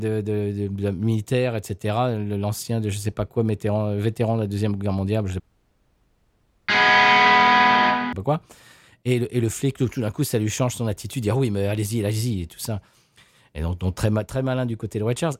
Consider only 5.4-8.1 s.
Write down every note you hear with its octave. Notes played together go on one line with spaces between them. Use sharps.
G#3 B3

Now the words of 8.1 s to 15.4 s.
pas quoi. Et le, et le flic, tout, tout d'un coup, ça lui change son attitude. Dire oui, mais allez-y, allez-y, et tout ça. Et donc, donc très, ma- très malin du côté de Ray Charles.